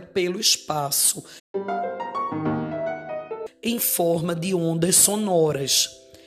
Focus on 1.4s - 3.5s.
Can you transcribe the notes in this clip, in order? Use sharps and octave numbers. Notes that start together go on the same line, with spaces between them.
G3
F5
C5
A#5
C#6
D#3
D#2
E5
F#5
D#5
A4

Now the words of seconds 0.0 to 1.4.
pelo espaço